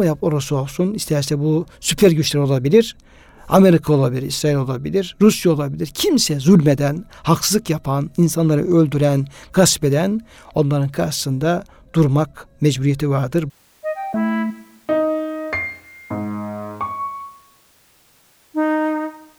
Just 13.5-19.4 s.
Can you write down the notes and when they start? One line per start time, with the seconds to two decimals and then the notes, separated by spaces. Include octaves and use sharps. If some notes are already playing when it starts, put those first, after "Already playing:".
13.83 D#5
13.95 G5
14.14 A3 E4
14.89 D#4
15.53 C7
16.10 G#2
16.81 C#6
18.55 D#4